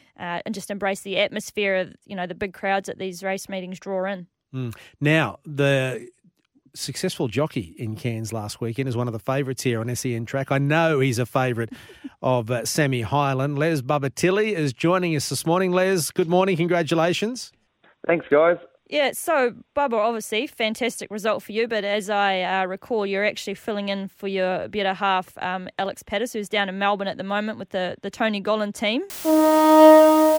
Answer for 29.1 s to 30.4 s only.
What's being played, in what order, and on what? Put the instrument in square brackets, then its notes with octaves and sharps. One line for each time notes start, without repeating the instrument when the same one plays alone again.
[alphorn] D#4